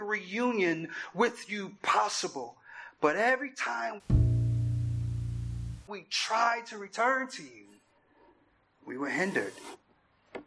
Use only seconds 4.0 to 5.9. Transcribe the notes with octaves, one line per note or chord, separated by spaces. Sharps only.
A#1 F2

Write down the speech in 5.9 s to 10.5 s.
we tried to return to you, we were hindered.